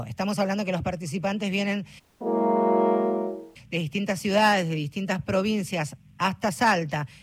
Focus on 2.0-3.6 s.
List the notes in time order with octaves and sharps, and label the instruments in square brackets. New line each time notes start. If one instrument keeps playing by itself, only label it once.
[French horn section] F#3 G#3 A#3 E4 A#4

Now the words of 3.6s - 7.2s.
de distintas ciudades, de distintas provincias, hasta Salta.